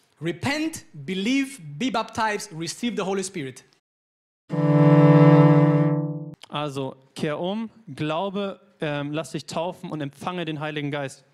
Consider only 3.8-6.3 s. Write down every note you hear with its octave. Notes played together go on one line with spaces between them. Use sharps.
D3 E3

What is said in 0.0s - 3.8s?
Repent, believe, be baptized, receive the Holy Spirit.